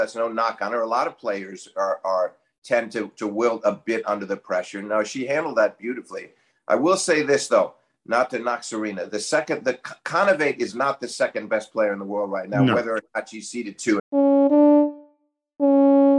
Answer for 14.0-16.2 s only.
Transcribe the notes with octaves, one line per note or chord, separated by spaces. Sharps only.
C#4
D4
C#4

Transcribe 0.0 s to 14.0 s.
That's no knock on her. A lot of players are, are tend to, to wilt a bit under the pressure. Now she handled that beautifully. I will say this though, not to knock Serena. The second, the Kontaveit is not the second best player in the world right now, no. whether or not she's seeded two.